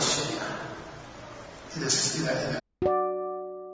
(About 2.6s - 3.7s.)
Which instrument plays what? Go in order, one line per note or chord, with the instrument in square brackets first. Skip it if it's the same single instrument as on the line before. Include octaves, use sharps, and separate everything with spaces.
[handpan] F#4 D5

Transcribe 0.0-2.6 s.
الشريعة. إذا إذا